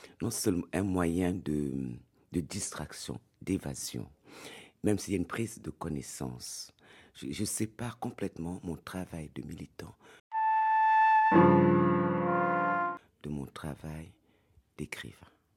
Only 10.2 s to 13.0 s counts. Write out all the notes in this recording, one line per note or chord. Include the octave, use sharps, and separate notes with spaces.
A5
G2 C#3 F3
F4